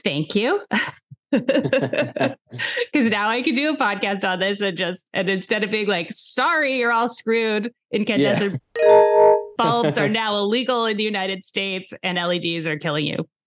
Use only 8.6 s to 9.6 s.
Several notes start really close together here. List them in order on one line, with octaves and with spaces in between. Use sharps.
A#4 D#5 G#4 A#5 A5